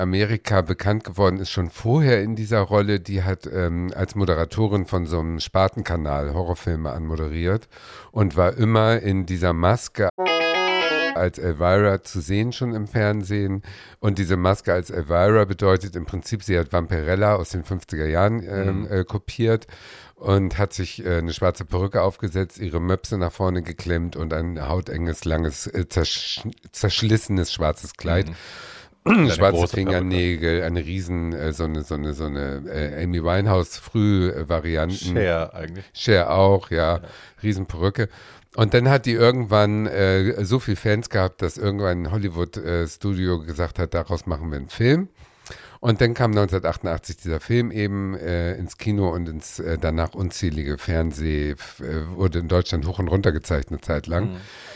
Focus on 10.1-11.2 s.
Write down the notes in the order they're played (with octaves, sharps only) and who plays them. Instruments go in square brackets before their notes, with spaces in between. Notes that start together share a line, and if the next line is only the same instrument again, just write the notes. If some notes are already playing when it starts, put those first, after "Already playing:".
[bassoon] F#3
[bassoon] E3 [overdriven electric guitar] G#4
[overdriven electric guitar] G#4
[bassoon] F#3 [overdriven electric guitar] G#4
[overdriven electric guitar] E4
[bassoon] E3 [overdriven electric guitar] C#4
[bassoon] D#3
E3